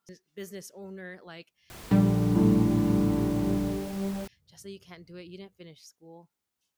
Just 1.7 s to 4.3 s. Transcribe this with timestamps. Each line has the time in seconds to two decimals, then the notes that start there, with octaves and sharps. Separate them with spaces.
1.91 A#1 D3 G3
2.35 A2